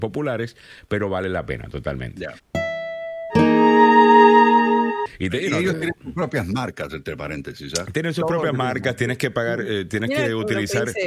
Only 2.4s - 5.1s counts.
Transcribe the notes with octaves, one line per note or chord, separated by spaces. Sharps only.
E5
A#3 D#4 G#4 A#5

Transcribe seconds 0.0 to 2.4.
populares, pero vale la pena totalmente.